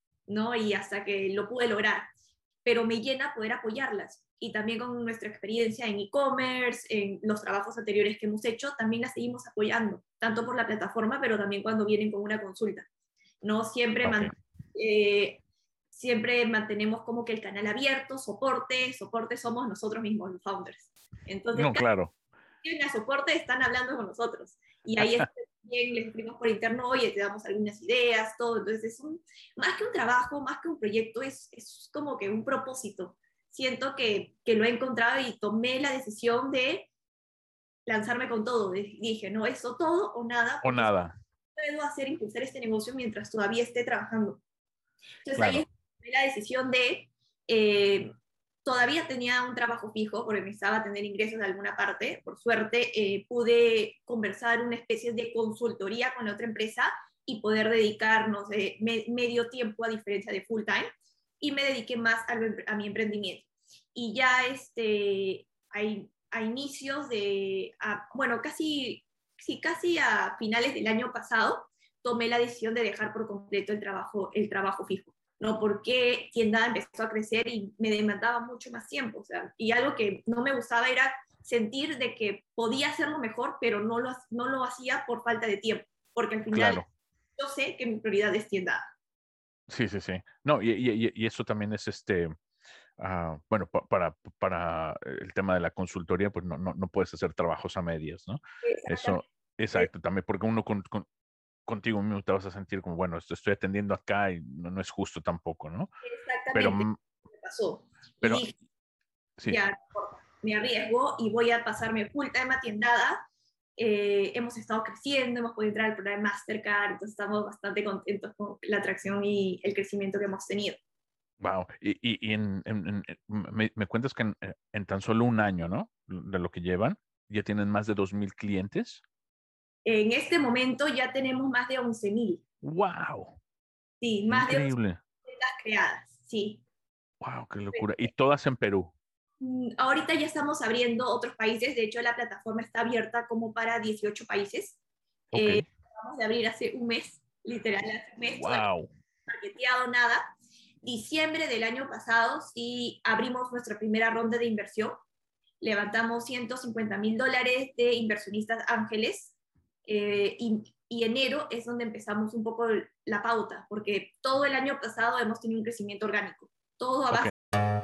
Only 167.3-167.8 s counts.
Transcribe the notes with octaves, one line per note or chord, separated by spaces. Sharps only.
G#2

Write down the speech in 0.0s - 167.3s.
¿no? Y hasta que lo pude lograr. Pero me llena poder apoyarlas. Y también con nuestra experiencia en e-commerce, en los trabajos anteriores que hemos hecho, también las seguimos apoyando, tanto por la plataforma, pero también cuando vienen con una consulta. ¿no? Siempre, eh, siempre mantenemos como que el canal abierto, soporte, soporte somos nosotros mismos, los founders. Entonces, no, claro. Tienen a soporte, están hablando con nosotros. Y ahí es bien, les escribimos por interno, oye, te damos algunas ideas, todo. Entonces, es un, más que un trabajo, más que un proyecto, es, es como que un propósito. Siento que, que lo he encontrado y tomé la decisión de lanzarme con todo. Dije, no, eso todo o nada. O nada. Puedo hacer, impulsar este negocio mientras todavía esté trabajando. Entonces, ahí tomé la decisión de eh, todavía tenía un trabajo fijo porque necesitaba tener ingresos de alguna parte. Por suerte, eh, pude conversar una especie de consultoría con la otra empresa y poder dedicarnos medio tiempo a diferencia de full time y me dediqué más a, mi emprendimiento. Y ya este, a, inicios de, bueno, casi, sí, casi a finales del año pasado, tomé la decisión de dejar por completo el trabajo, el trabajo fijo. ¿No? Porque tienda empezó a crecer y me demandaba mucho más tiempo, o sea, y algo que no me gustaba era sentir de que podía hacerlo mejor, pero no lo, no lo hacía por falta de tiempo, porque al final yo sé que mi prioridad es tienda. Sí, sí, sí. No, y, y, y eso también es este, uh, bueno, para, para el tema de la consultoría, pues no, no, no puedes hacer trabajos a medias, ¿no? Eso, exacto, también porque uno con, con, contigo mismo te vas a sentir como, bueno, esto estoy atendiendo acá y no, no es justo tampoco, ¿no? Exactamente. Pero, me pasó. Pero, y sí. ya, me arriesgo y voy a pasarme full time a tiendada. Eh, hemos estado creciendo, hemos podido entrar al programa Mastercard, entonces estamos bastante contentos con la atracción y el crecimiento que hemos tenido. Wow, y, y, en, me, me, cuentas que en, en, tan solo un año, ¿no? De lo que llevan, ya tienen más de 2.000 clientes. En este momento ya tenemos más de 11.000. ¡Wow! Sí, más Increíble. de 11.000 creadas, sí. ¡Wow! ¡Qué locura! ¿Y todas en Perú? Mm, ahorita ya estamos abriendo otros países, de hecho la plataforma está abierta como para 18 países. Okay. Eh, vamos a abrir hace un mes, literal, hace un mes. ¡Wow! No nada. Diciembre del año pasado sí abrimos nuestra primera ronda de inversión. Levantamos 150 mil dólares de inversionistas ángeles eh, y, enero es donde empezamos un poco la pauta, porque todo el año pasado hemos tenido un crecimiento orgánico, todo a base